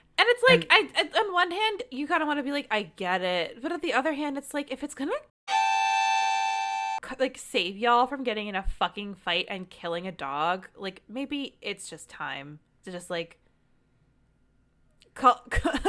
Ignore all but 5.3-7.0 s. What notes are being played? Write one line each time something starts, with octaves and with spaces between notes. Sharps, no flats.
G5 A5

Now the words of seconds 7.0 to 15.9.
like save y'all from getting in a fucking fight and killing a dog, like maybe it's just time to just like call,